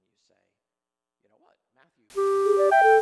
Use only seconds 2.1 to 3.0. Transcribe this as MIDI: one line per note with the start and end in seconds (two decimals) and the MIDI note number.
2.17 2.70 67
2.45 2.56 68
2.58 2.68 74
2.71 2.81 76
2.71 2.97 79
2.83 2.99 69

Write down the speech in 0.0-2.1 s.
you say, you know what? Matthew,